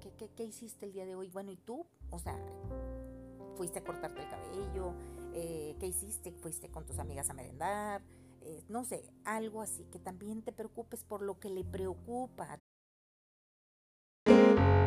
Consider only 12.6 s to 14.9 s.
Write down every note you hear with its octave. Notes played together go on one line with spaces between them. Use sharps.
G#3 A#3 C4
F#1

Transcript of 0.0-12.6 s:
¿Qué, qué, qué hiciste el día de hoy? Bueno, ¿y tú? O sea, fuiste a cortarte el cabello, eh, qué hiciste, fuiste con tus amigas a merendar, eh, no sé, algo así, que también te preocupes por lo que le preocupa a